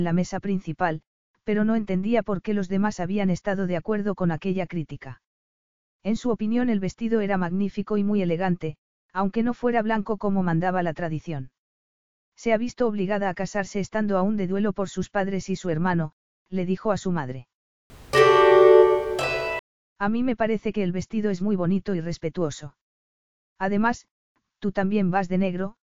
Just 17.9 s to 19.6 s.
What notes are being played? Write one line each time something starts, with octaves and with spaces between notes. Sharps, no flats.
D4 F#4 G4 A4
B4 C5 E5